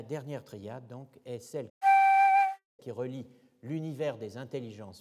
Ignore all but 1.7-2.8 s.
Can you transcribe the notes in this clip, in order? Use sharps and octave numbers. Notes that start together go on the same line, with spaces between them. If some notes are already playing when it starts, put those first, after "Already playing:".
G5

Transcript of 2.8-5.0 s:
qui relie l'univers des intelligences